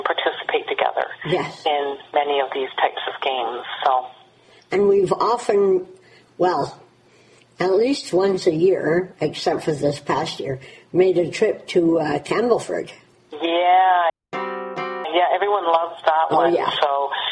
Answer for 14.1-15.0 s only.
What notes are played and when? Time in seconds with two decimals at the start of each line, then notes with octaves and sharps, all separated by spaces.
14.33 G3 C4 F#4
14.76 G3 C4 F#4